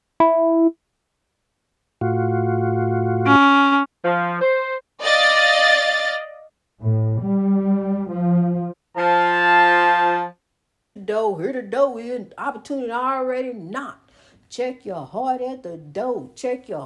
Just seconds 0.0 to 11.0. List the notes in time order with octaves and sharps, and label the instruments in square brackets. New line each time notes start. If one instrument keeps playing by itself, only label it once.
[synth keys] E4
[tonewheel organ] A2 F4 F#4
[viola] C#4
[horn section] F3
C5
[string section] D5 D#5 F5 A6
[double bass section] A2
G3
F3
[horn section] F3 A5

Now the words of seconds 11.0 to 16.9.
door. Here the door is. Opportunity already knocked. Check your heart at the door. Check your